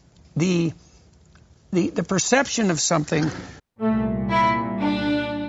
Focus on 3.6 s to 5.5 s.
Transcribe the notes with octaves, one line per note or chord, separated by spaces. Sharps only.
C2 A#2 A3
E4
D4